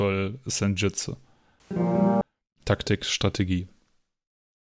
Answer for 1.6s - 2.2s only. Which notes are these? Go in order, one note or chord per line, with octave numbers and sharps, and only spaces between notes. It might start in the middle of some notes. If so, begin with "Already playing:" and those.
G3
A#2 F3
G3